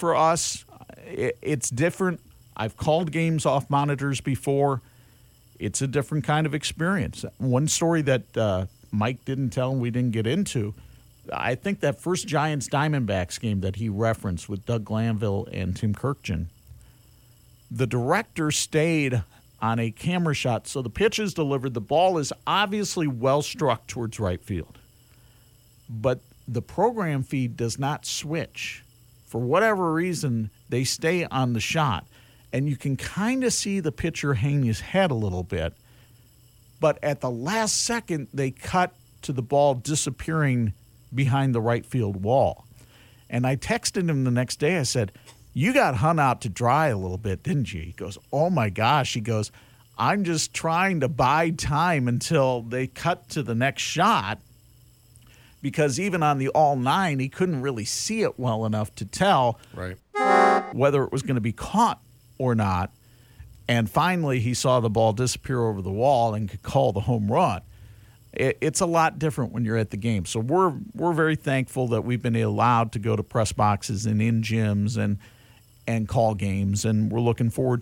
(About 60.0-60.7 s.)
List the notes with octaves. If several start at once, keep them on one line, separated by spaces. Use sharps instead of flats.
G3 A3 C4 F#4 G#4